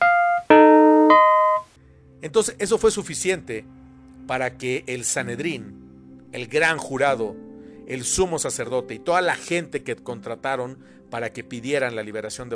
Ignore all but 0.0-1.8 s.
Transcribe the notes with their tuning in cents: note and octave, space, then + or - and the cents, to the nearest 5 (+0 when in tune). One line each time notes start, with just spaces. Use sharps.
F5 +0 D#6 -30
D#4 -15 A4 +0
D#5 +0 C6 -40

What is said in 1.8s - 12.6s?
Entonces eso fue suficiente para que el Sanedrín, el gran jurado, el sumo sacerdote y toda la gente que contrataron para que pidieran la liberación de